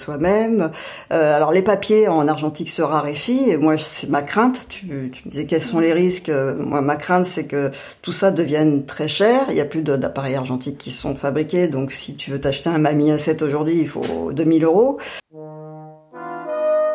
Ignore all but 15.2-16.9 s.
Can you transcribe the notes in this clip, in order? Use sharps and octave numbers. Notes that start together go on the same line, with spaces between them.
D#3
E3 B3 D4 F4
B3 D4 B4 D#5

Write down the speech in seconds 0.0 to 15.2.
soi-même. alors les papiers en argentique se raréfient. Et moi, c'est ma crainte. Tu, tu me disais quels sont les risques. Moi, ma crainte, c'est que tout ça devienne très cher. Il n'y a plus d'appareils qui sont fabriqués. Donc, si tu veux t'acheter un Mami A7 aujourd'hui, il faut 2000 euros.